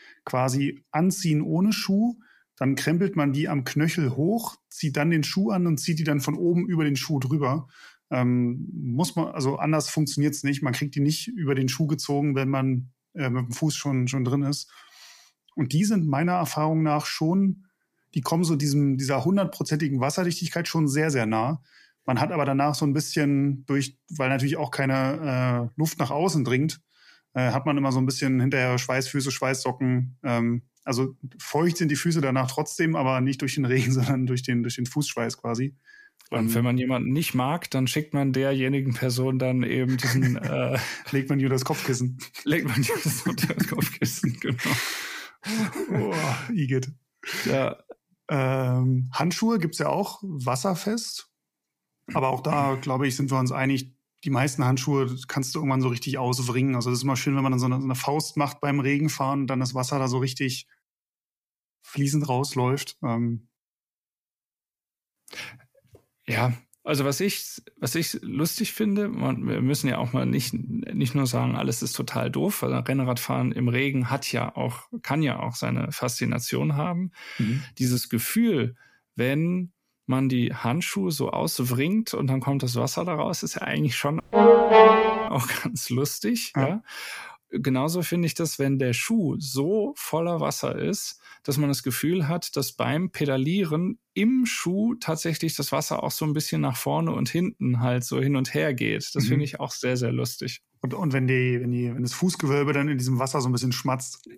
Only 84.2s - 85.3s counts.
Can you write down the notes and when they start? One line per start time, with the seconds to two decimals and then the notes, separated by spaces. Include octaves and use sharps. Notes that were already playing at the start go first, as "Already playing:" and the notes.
84.34 G#3 A#3
84.70 G3 A3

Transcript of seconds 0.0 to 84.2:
quasi anziehen ohne Schuh dann krempelt man die am Knöchel hoch, zieht dann den Schuh an und zieht die dann von oben über den Schuh drüber. Ähm, muss man, also anders funktioniert's nicht. Man kriegt die nicht über den Schuh gezogen, wenn man äh, mit dem Fuß schon, schon drin ist. Und die sind meiner Erfahrung nach schon, die kommen so diesem, dieser hundertprozentigen Wasserdichtigkeit schon sehr, sehr nah. Man hat aber danach so ein bisschen durch, weil natürlich auch keine äh, Luft nach außen dringt, äh, hat man immer so ein bisschen hinterher Schweißfüße, Schweißsocken, ähm, also feucht sind die Füße danach trotzdem, aber nicht durch den Regen, sondern durch den, durch den Fußschweiß quasi. Und wenn man jemanden nicht mag, dann schickt man derjenigen Person dann eben diesen äh, legt man dir das Kopfkissen. legt man dir das Kopfkissen, genau. oh, Igitt. Ja. Ähm, Handschuhe gibt's ja auch wasserfest. Aber auch da, glaube ich, sind wir uns einig, die meisten Handschuhe kannst du irgendwann so richtig auswringen. Also das ist immer schön, wenn man dann so eine, so eine Faust macht beim Regenfahren und dann das Wasser da so richtig fließend rausläuft. Ähm. Ja, also was ich, was ich lustig finde, man, wir müssen ja auch mal nicht, nicht nur sagen, alles ist total doof, weil Rennradfahren im Regen hat ja auch, kann ja auch seine Faszination haben. Mhm. Dieses Gefühl, wenn man die Handschuhe so auswringt und dann kommt das Wasser daraus, ist ja eigentlich schon